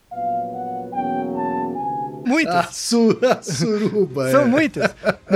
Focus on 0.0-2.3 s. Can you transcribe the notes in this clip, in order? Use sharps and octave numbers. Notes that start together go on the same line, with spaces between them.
A#1 A#2 F#3 B3 F5
F#5
E2 B2 F#3 A#3 C#4 G5
A5
D2 C3 E3 G#5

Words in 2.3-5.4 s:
muitas. A, su a suruba, São é. muitas.